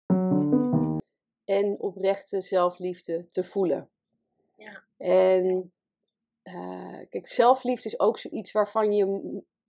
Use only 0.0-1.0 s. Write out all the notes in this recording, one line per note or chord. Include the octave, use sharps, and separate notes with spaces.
F#3
D3
B3
D#2